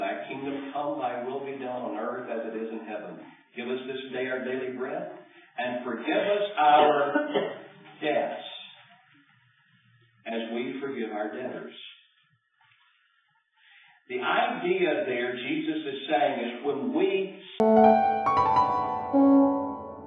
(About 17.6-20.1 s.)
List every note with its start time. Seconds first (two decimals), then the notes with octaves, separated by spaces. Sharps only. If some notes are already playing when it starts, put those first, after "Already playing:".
Already playing: A3 F#5
17.77 F#5
17.84 G5
18.26 C#6
18.37 B5
18.46 A5
18.56 B5
19.14 C#4